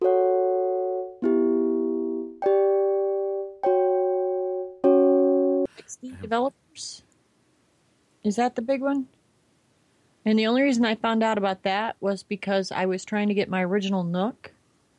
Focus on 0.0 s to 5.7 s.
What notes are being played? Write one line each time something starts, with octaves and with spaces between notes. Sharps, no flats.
F#4 A4 C#5 F#5
B3 E4 G4
G4 D5 G5
F#4 C#5 G5
C#4 F#4 C#5 G5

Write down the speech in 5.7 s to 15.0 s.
XD developers. Is that the big one? And the only reason I found out about that was because I was trying to get my original Nook